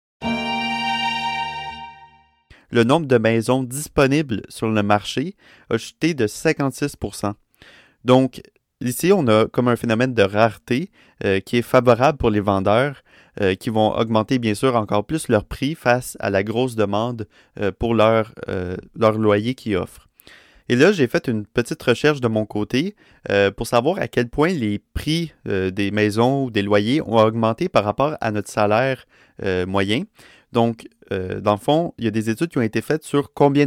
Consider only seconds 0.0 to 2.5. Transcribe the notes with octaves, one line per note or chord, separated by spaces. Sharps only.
D2 A#3 D#5 G5 A#5